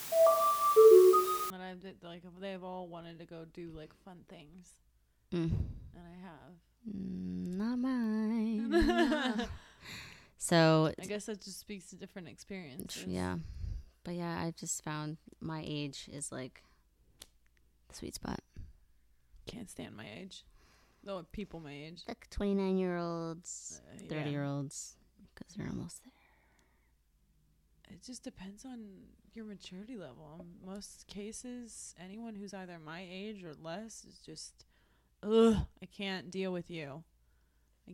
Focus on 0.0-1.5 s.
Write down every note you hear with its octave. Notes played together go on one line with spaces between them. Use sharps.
E5
D6
A4
F#4
D#6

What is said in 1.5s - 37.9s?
that I've did like they've all wanted to go do like fun things, mm, and I have. mm, not mine. So I guess that just speaks to different experiences. yeah, but yeah, I just found my age is like the sweet spot. Can't stand my age. Though people my age. Like twenty nine year olds, Uh, thirty yeah. year olds, because they're almost there. It just depends on your maturity level. In most cases, anyone who's either my age or less is just, ugh, I can't deal with you. I